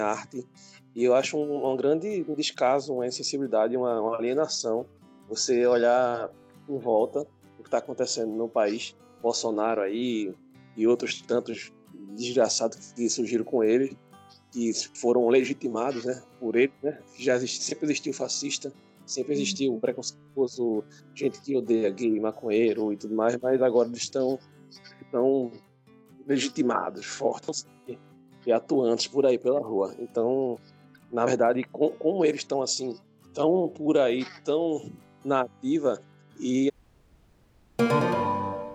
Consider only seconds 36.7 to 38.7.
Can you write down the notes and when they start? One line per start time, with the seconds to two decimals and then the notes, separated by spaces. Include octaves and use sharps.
37.79 A#3
37.90 D3
38.01 F3
38.12 G2